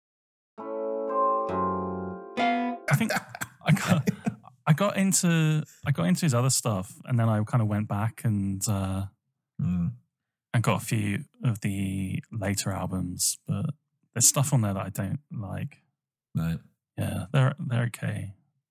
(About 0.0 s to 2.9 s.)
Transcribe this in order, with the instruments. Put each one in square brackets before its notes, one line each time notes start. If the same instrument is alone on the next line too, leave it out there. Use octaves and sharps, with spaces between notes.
[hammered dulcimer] A3 C#4 E4
G4 C5 C#5
[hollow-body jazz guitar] F#2 [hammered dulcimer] F4
[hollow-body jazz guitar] B3 F5